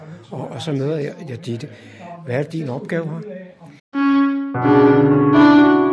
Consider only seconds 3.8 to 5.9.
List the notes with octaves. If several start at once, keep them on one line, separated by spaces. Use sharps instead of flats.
C#4
B2
C#3 D4
D3
C#4
D4 E4
F#4